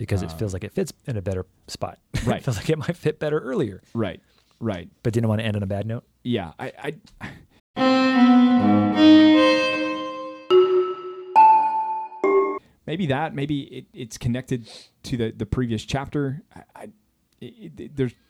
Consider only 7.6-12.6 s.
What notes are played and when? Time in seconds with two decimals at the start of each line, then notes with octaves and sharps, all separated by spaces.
7.77 C4
8.16 B3
8.60 G#2
8.94 D#4
9.35 C5
10.50 F#4
11.36 A5
12.24 G4